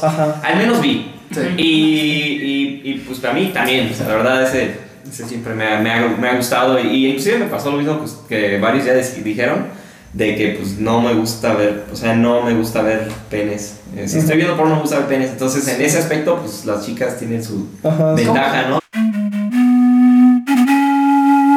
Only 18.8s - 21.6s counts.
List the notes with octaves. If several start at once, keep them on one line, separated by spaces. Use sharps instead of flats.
A3
G#3
G#3
B3
C#4
B3
C#4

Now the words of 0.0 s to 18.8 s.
Ajá. Al menos vi. Sí. Y, y, y pues para mí también, o sea, la verdad ese, ese siempre me ha, me, ha, me ha gustado y inclusive me pasó lo mismo pues, que varios ya dijeron de que pues no me gusta ver, o sea, no me gusta ver penes. Eh, si estoy viendo porno me gusta ver penes, entonces en ese aspecto pues las chicas tienen su Ajá. ventaja, ¿no?